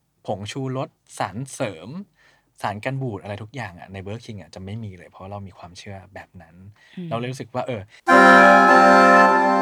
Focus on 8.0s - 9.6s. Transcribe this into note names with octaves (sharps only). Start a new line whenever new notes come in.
G3 C4 F4 G5
G#5
G3 C4 F4 A5
G3 C4 F4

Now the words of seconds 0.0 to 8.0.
ผงชูรสสารเสริมสารกันบูดอะไรทุกอย่างอะในเบอร์คิงอะจะไม่มีเลย เพราะเรามีความเชื่อแบบนั้นเราเลยรู้สึกว่าเออ